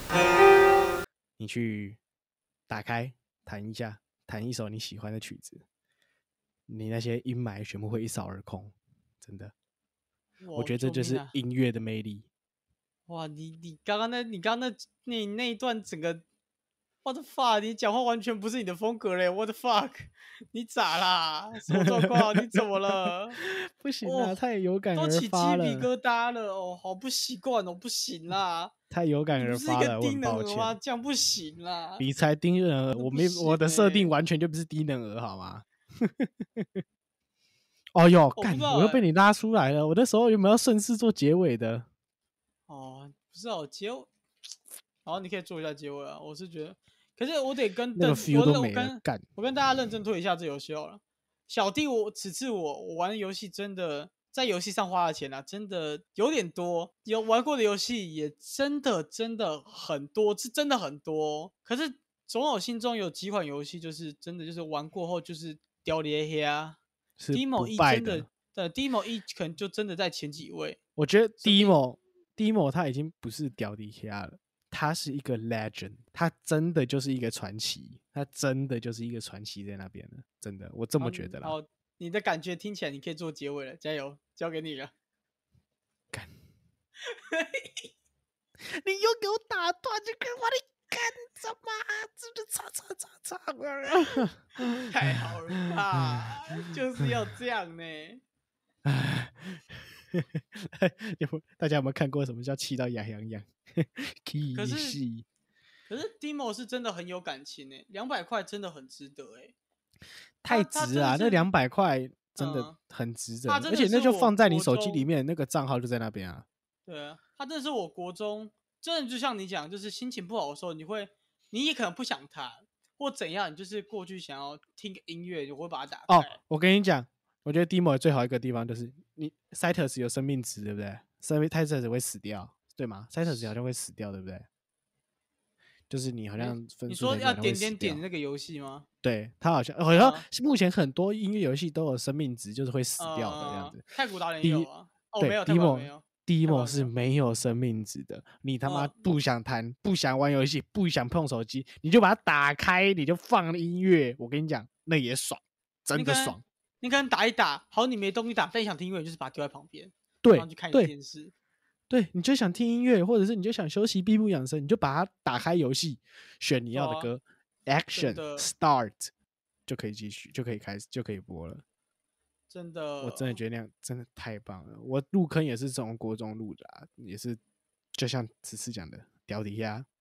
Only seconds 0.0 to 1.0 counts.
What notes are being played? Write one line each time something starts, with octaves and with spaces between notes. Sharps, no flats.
F#2 F3
G4